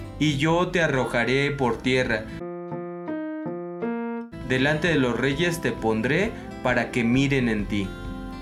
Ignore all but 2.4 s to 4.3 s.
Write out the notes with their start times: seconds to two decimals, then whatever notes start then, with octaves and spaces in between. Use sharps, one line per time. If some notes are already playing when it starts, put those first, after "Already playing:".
Already playing: F3
2.71 F3
3.08 D#4
3.46 F3
3.82 A#3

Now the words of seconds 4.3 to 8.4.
delante de los reyes te pondré para que miren en ti.